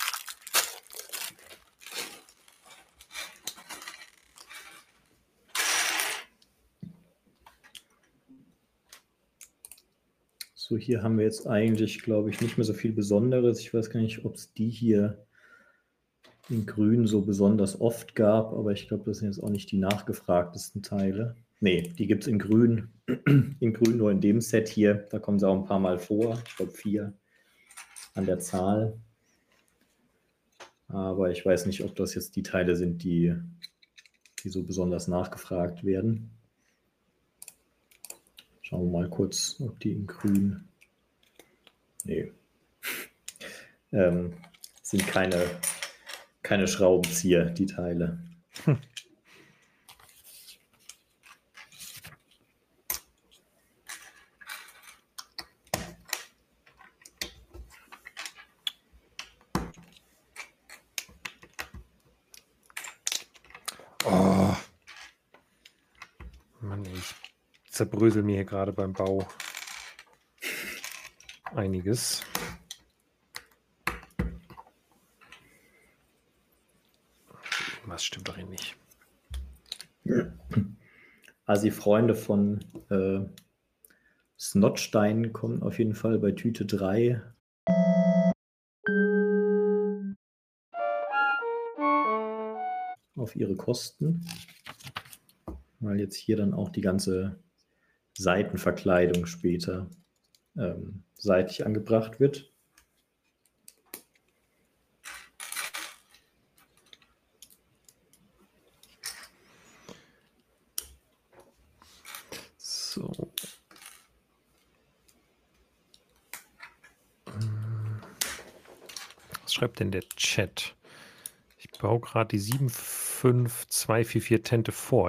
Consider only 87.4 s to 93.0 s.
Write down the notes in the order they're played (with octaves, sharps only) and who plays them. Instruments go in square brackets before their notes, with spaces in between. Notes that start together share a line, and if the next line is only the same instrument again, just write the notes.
[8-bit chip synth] F3 F#3 E5
[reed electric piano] G3 G6 [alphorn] G#4
[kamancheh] D5 F5
G#5 F6
A#4
D4 C#6
A3
F#5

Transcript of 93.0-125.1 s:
auf ihre Kosten. Weil jetzt hier dann auch die ganze Seitenverkleidung später ähm, seitlich angebracht wird. Schreibt denn der Chat? Ich baue gerade die 75244 Tente vor.